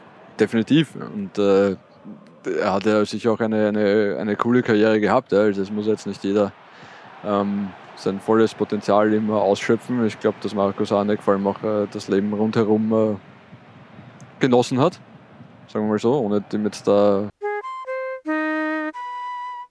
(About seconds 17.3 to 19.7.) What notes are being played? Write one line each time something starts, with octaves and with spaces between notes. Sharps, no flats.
G#4
C6
C5
D#4
B5